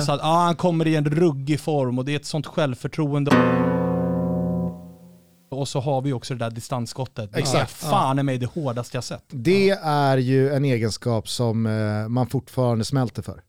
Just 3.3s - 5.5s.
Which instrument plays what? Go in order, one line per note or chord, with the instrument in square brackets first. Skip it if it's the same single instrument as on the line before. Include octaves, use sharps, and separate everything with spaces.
[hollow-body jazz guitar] F2 B2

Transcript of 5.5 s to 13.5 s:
och så har vi också det där distansskottet. Det är Exakt. fan i mig det hårdaste jag sett. Det är ju en egenskap som eh, man fortfarande smälter för.